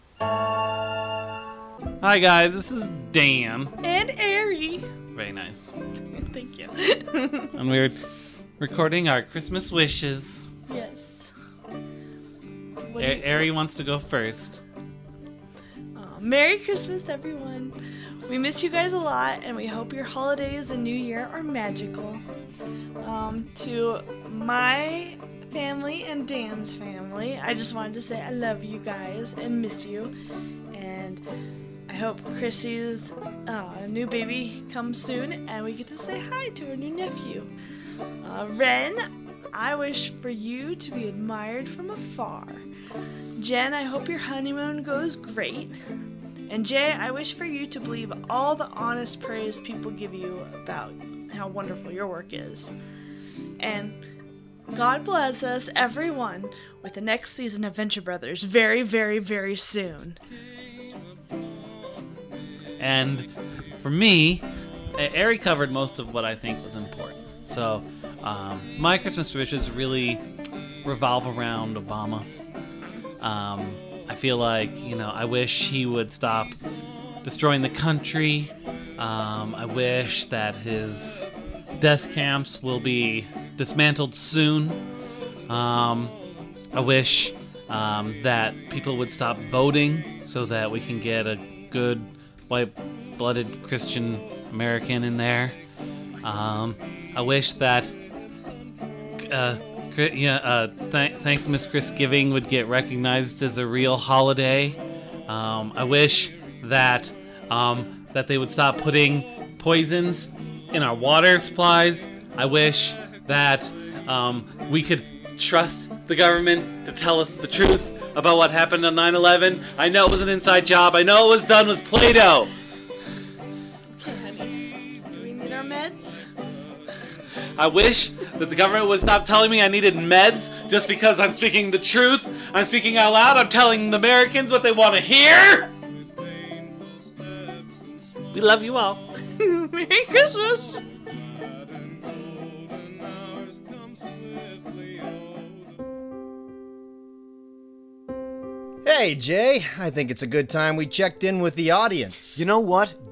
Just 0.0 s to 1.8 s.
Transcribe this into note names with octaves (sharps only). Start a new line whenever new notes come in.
G#2 A3 C#5 E5 G#5 A5 F6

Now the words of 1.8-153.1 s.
Hi guys, this is Dan. And Ari. Very nice. Thank you. And we're recording our Christmas wishes. yes. What A- you- Ari wants to go first. Aw, Merry Christmas, everyone. We miss you guys a lot, and we hope your holidays and New Year are magical. Um, to my family and Dan's family, I just wanted to say I love you guys and miss you. And I hope Chrissy's uh, new baby comes soon and we get to say hi to her new nephew. Uh, Ren, I wish for you to be admired from afar. Jen, I hope your honeymoon goes great. And Jay, I wish for you to believe all the honest praise people give you about how wonderful your work is. And God bless us, everyone, with the next season of Venture Brothers very, very, very soon. And for me, Ari covered most of what I think was important. So um, my Christmas wishes really revolve around Obama. Um, I feel like, you know, I wish he would stop destroying the country. Um, I wish that his death camps will be dismantled soon. Um, I wish um, that people would stop voting so that we can get a good white blooded Christian American in there. Um, I wish that. Uh, Chri- yeah, uh, th- thanks, Miss Chris Giving would get recognized as a real holiday. Um, I wish that um, that they would stop putting poisons in our water supplies. I wish that um, we could trust the government to tell us the truth about what happened on 9/11. I know it was an inside job. I know it was done with Play-Doh. Okay, honey. Do we need our meds? I wish that the government would stop telling me I needed meds just because I'm speaking the truth. I'm speaking out loud. I'm telling the Americans what they want to hear. We love you all. Merry Christmas! Hey, Jay, I think it's a good time we checked in with the audience. You know what?